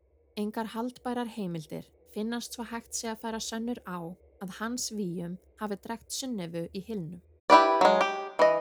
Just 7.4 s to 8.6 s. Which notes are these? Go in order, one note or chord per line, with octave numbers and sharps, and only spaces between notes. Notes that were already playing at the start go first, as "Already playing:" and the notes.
E4 G4 B4 D5
F#3 G#3
G4
E3 D#5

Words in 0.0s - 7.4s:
Engar haldbærar heimildir finnast svo hægt sé að færa sönnur á að hans víum hafi drekt sunnöfu í hilnum,